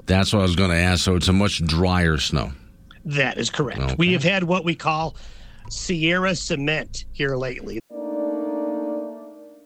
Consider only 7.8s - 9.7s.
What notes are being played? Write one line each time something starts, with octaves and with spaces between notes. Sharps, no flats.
A3 A#3 D4 D#4 D5